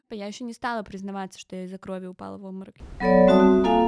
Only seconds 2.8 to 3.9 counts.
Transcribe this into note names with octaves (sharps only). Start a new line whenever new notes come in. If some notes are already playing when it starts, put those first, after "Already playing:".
F#3 B3 A4 C#5 D5
G3 C4 F#4 E5 A5 D#6
F#4
A#3 F4 A4 F5 G#5